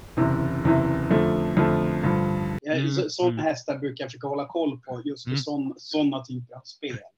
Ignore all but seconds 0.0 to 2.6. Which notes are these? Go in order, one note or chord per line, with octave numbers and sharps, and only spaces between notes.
F#1 E2 C3 E3
F#1 E2 C3 E3
F2 D3 F3 A3
F2 D3 F3 A3
G2 D3 F3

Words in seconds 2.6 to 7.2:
Mm, Sådana mm. hästar brukar jag försöka hålla koll på just mm. sådana typer av spel.